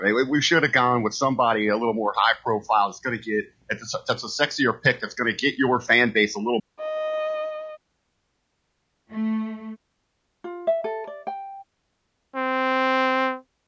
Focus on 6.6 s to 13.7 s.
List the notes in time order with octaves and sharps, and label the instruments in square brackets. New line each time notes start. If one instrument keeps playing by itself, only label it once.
[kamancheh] D#5
[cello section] A3
[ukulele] F4
E5
A4
D5
G5
[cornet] C4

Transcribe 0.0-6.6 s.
I mean, we should have gone with somebody a little more high profile that's going to get that's a sexier pick that's going to get your fan base a little